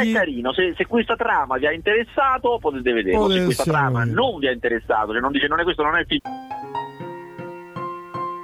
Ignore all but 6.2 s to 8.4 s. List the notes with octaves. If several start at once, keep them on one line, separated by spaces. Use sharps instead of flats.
C4 G5
G#5
C#3
A#5
F3
F3
F3 C6
F3 C6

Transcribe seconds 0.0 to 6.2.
È carino, se, se, questa trama vi ha interessato potete vederlo, potete se questa essere. trama non vi ha interessato, cioè non dice non è questo non è il film